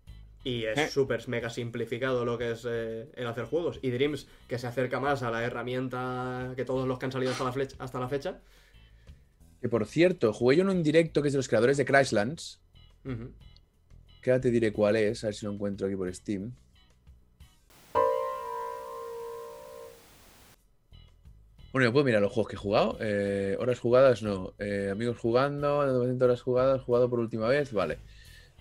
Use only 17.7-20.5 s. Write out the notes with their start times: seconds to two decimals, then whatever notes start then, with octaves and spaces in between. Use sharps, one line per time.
17.95 A#4 C5 D5 B5 C6